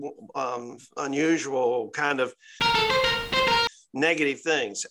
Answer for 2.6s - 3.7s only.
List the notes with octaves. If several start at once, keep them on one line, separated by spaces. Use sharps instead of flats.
A#4
A4
C5
A#4
C5
A#4